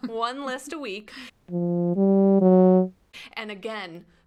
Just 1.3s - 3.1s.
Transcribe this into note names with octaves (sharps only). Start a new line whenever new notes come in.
F3
G3
F#3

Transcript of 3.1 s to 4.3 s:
And again,